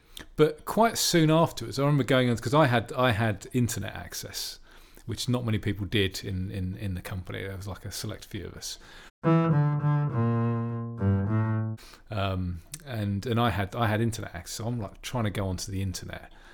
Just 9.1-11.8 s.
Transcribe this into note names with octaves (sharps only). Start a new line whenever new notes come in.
E3
D3
D3
A#2
G2
A2